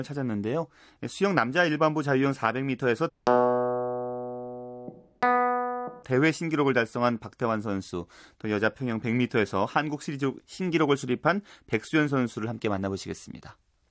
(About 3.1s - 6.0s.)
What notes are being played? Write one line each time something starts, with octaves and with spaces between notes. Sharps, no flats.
B2
B3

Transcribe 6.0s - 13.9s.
대회 신기록을 달성한 박태환 선수, 또 여자 평영 100m에서 한국 시리즈 신기록을 수립한 백수연 선수를 함께 만나보시겠습니다.